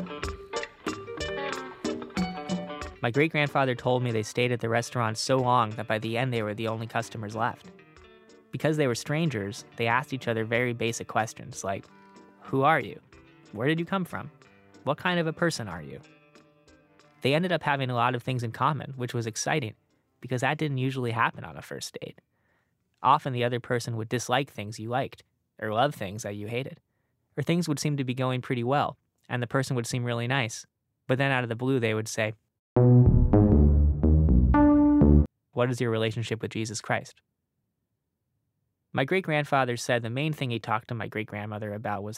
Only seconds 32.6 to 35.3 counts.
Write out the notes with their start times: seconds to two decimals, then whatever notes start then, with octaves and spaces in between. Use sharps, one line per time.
32.76 B2
33.06 D1
33.33 G#2
33.52 D2
34.03 D#2
34.29 B1
34.54 D4
35.01 D2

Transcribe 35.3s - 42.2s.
what is your relationship with Jesus Christ? My great grandfather said the main thing he talked to my great grandmother about was